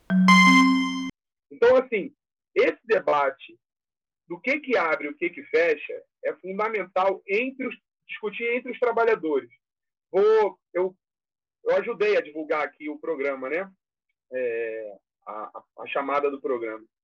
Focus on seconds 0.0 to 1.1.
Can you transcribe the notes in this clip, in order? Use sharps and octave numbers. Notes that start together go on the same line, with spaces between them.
F#3
F#3 C6
C4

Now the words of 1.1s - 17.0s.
Então, assim, esse debate do que, que abre e o que, que fecha é fundamental entre os, discutir entre os trabalhadores. Vou, eu, eu ajudei a divulgar aqui o programa, né? É, a, a, chamada do programa.